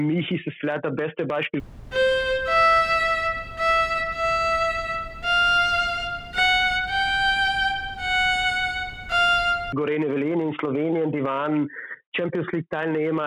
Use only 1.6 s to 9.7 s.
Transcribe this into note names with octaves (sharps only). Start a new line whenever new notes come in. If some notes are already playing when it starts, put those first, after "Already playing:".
C5
E5
E5
E5
F5
F#5
G5
F#5
F5